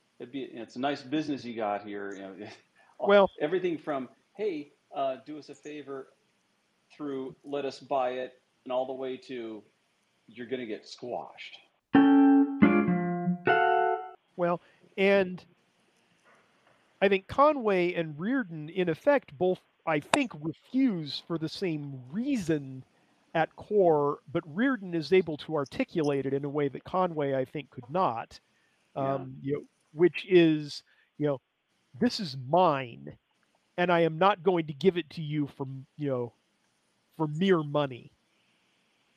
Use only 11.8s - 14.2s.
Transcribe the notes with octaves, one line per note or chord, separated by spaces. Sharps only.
C#4 A4 G5
G#3 D4 F4 C#5 D5
F3
F#4 A4 F5 F#5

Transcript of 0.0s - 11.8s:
it'd be it's a nice business you got here. You know, Well- everything from hey, uh, do us a favor through let us buy it, and all the way to you're going to get squashed.